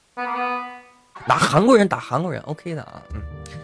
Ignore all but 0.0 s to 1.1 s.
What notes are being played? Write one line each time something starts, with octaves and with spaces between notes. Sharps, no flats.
B3
A#3
B3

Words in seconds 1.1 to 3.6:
拿韩国人打韩国人，OK 的啊，嗯